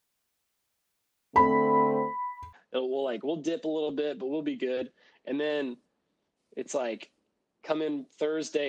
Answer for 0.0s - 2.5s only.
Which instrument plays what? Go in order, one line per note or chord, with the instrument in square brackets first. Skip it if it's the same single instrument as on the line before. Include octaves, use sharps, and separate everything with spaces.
[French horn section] D3 A3 C4 [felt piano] B5